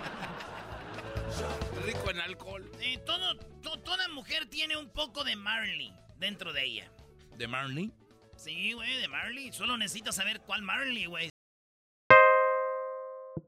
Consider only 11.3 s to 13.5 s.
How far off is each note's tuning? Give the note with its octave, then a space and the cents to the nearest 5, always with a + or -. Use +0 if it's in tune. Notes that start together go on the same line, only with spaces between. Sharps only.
C5 +0 D#5 +0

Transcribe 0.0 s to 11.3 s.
rico en alcohol. Y todo, to- toda mujer tiene un poco de Marley dentro de ella. ¿De Marley? Sí, güey, de Marley. Solo necesitas saber cuál Marley, güey.